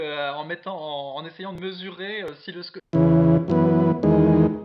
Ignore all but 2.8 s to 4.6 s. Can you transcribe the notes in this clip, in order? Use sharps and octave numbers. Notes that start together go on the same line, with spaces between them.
E2 C#3 E3
F#2 E3 B3
E2 D#3 G#3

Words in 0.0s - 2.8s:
euh, en mettant, en, essayant de mesurer si le,